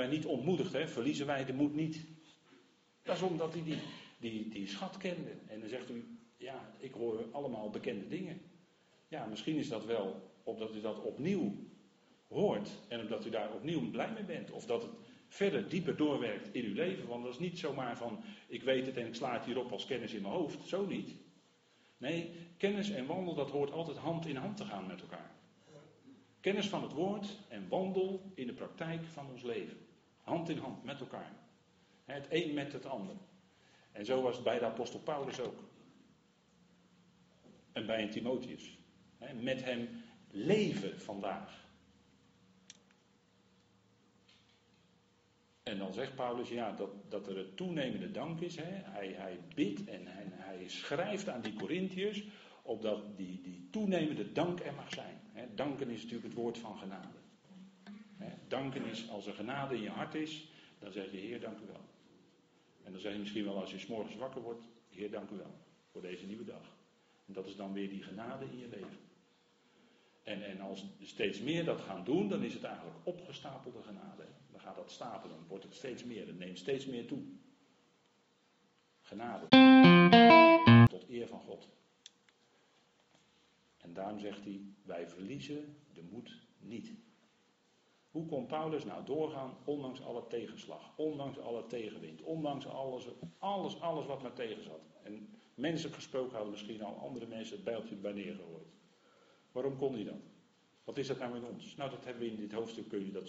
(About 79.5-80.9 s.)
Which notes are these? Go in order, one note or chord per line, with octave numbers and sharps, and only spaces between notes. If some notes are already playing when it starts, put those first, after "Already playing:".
C4
F3
A#3
E4
A#2